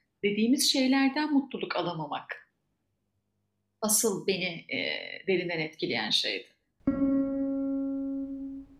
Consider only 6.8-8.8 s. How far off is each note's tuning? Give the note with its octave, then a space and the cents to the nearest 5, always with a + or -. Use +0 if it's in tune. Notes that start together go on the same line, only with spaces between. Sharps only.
C#4 -25